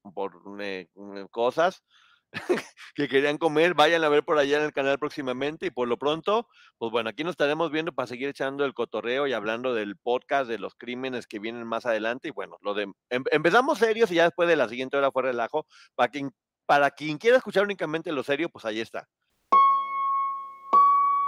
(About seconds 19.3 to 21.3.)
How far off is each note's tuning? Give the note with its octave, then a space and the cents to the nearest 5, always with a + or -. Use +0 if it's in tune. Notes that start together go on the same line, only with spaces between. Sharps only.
C#6 -20
C#6 +30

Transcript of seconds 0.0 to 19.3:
por eh, cosas, que querían comer, vayan a ver por allá en el canal próximamente y por lo pronto, pues bueno, aquí nos estaremos viendo para seguir echando el cotorreo y hablando del podcast, de los crímenes que vienen más adelante y bueno, lo de em, empezamos serios y ya después de la siguiente hora fue relajo, para quien, para quien quiera escuchar únicamente lo serio, pues ahí está.